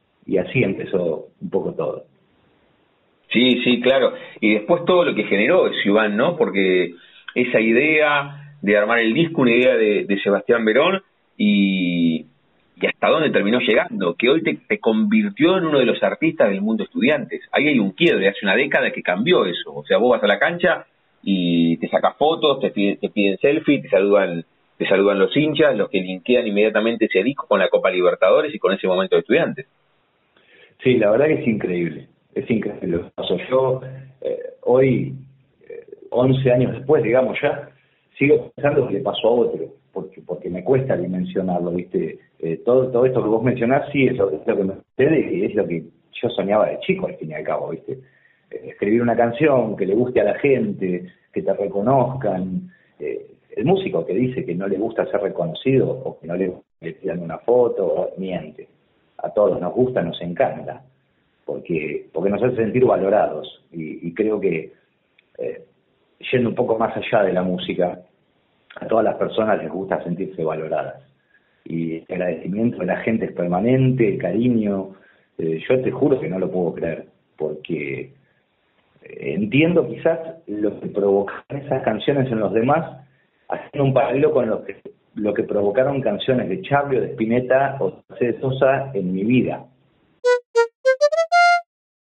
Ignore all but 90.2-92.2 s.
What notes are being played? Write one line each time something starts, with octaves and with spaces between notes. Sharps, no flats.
B4
A#4
C5
D5
D#5
E5
F5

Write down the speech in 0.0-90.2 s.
Y así empezó un poco todo. Sí, sí, claro. Y después todo lo que generó Iván, ¿no? Porque esa idea de armar el disco, una idea de, Sebastián Verón y, y, hasta dónde terminó llegando, que hoy te, convirtió en uno de los artistas del mundo estudiantes. Ahí hay un quiebre, hace una década que cambió eso. O sea, vos vas a la cancha y te sacas fotos, te piden, te piden selfie, te saludan te saludan los hinchas, los que linkean inmediatamente ese disco con la Copa Libertadores y con ese momento de estudiantes. Sí, la verdad que es increíble, es increíble. Yo eh, hoy, eh, 11 años después, digamos ya, sigo pensando que le pasó a otro, porque porque me cuesta dimensionarlo, ¿viste? Eh, todo, todo esto que vos mencionás sí es lo, que me sucede y es lo que yo soñaba de chico al fin y al cabo, ¿viste? Eh, escribir una canción que le guste a la gente, que te reconozcan. Eh, el músico que dice que no le gusta ser reconocido o que no le, le una foto, miente. A todos nos gusta, nos encanta, porque, porque nos hace sentir valorados. Y, creo que, eh, yendo un poco más allá de la música, a todas las personas les gusta sentirse valoradas. Y el agradecimiento de la gente es permanente, el cariño. yo te juro que no lo puedo creer, porque entiendo quizás lo que provocaron esas canciones en los demás, haciendo un paralelo con lo que, lo que provocaron canciones de Charlie o de Spinetta o de Sosa en mi vida.